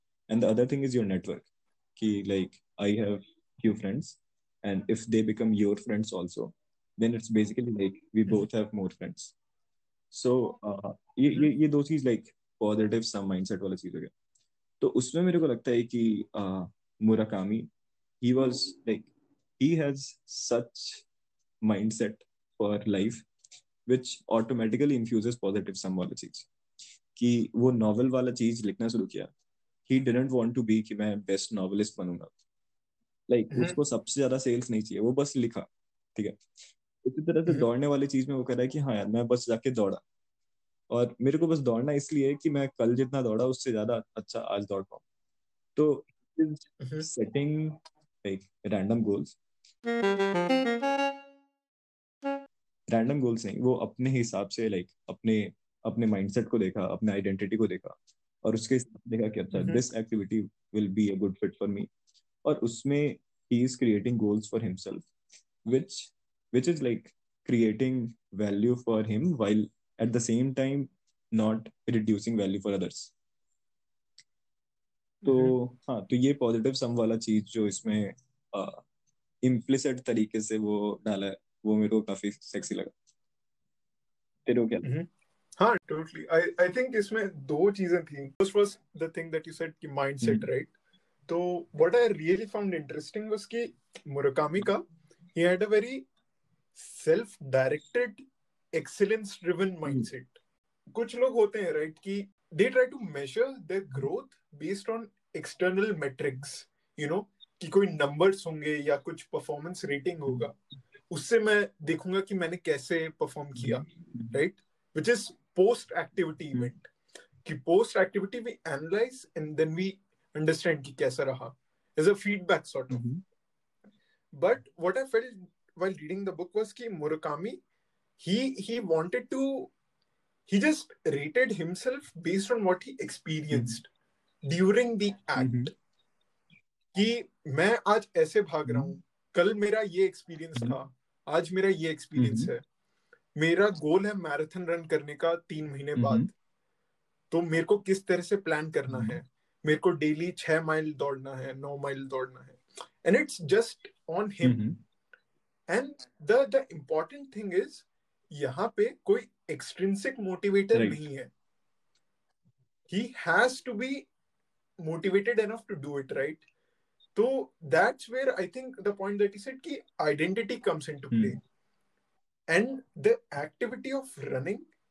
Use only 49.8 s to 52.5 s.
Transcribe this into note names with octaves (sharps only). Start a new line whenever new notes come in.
A#3
G3
G3
F3
C4
A#3
C#4
C#4
C#4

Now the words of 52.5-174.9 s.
random goals नहीं वो अपने हिसाब से लाइक अपने अपने माइंडसेट को देखा अपने आइडेंटिटी को देखा। और उसके हिसाब देखा कि अच्छा this activity will be a good fit for me और उसमें ही is creating goals for himself which which is like creating value for him while at the same time not reducing value for others. तो हाँ तो ये positive सम वाला चीज़ जो इसमें implicit तरीके से वो डाला है वो मेरे को काफ़ी सेक्सी लगा। तेरे को क्या? हाँ टोटली आई आई थिंक इसमें दो चीज़ें थी. First was the thing that you said कि माइंडसेट राइट तो what I really found interesting was कि मुराकामी का he had a very self directed excellence driven hmm. कुछ लोग होते हैं राइट कि they try to measure their growth based on external metrics you know कि कोई नंबर्स होंगे या कुछ परफॉर्मेंस रेटिंग होगा। उससे मैं देखूँगा कि मैंने कैसे परफॉर्म किया right which is post activity event कि post activity we analyse and then we understand कि कैसा रहा. Is a feedback sort of but what I felt while reading the book was कि Murakami he he wanted to he just rated himself based on what he experienced during the act कि मैं आज ऐसे भाग रहा हूँ mm-hmm. कल मेरा ये एक्सपीरियंस mm-hmm. था आज मेरा ये एक्सपीरियंस mm-hmm. है. मेरा गोल है मैराथन रन करने का तीन महीने हम्म, बाद। हम्म। तो मेरे को किस तरह से प्लान करना हम्म, है? मेरे को डेली छ माइल दौड़ना है नौ माइल दौड़ना है। And it's just on him and the important thing is यहाँ पे कोई एक्सट्रिंसिक मोटिवेटर नहीं है। He has to be motivated enough to do it right तो that's where I think the point that is it की identity comes into play and the activity of running